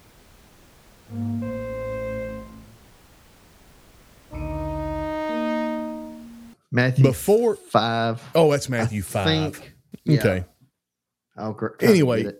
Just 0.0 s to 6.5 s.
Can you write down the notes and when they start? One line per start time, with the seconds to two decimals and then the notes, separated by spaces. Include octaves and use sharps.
1.08 G#2 A#3
1.42 A1 C5
4.33 A#1 D#2 D3 D#4
5.29 A#3